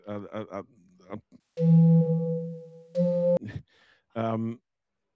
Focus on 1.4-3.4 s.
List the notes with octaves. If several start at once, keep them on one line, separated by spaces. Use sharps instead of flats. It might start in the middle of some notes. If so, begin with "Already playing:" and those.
E3
F3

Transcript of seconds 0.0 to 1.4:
Uh,